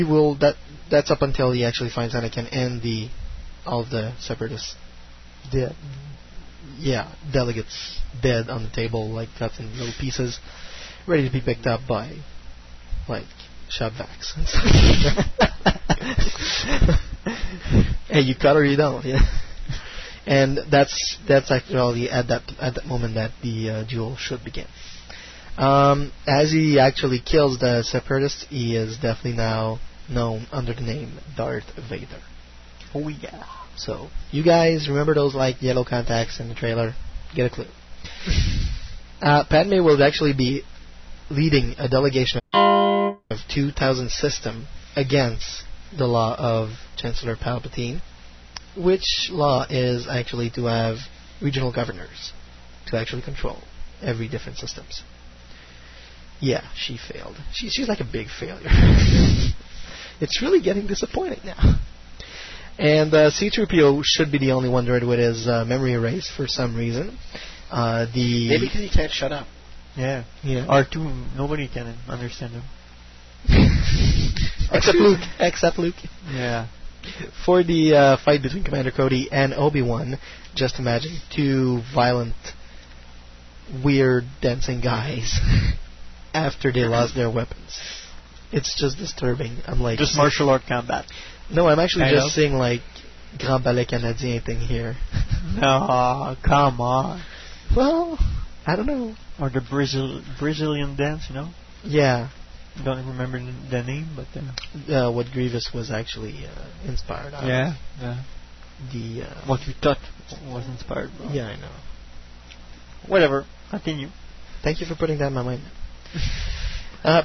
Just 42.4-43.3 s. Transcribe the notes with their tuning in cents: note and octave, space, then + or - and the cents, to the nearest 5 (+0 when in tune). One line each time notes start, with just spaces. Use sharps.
G3 +45 F4 +0 B4 +0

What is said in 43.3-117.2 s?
of 2,000 system against the law of Chancellor Palpatine, which law is actually to have regional governors to actually control every different systems. Yeah, she failed. She, she's like a big failure. it's really getting disappointing now. And uh, C-3PO should be the only one droid with his uh, memory erased for some reason. Uh, the Maybe because he can't shut up. Yeah. Yeah. R2, nobody can understand him. except Luke. Except Luke. Yeah. For the uh, fight between Commander Cody and Obi-Wan, just imagine two violent, weird dancing guys after they lost their weapons. It's just disturbing. I'm like Just martial art combat. No, I'm actually Kind just of. seeing like Grand Ballet Canadien thing here. No, come on. Well, I don't know. Or the Brazil Brazilian dance, you know? Yeah, Don't remember the the name, but uh, uh, what Grievous was actually uh, inspired out yeah, of. yeah. The uh, What you thought was inspired. by. yeah, I know. Whatever. Continue. Thank you for putting that in my mind. Uh,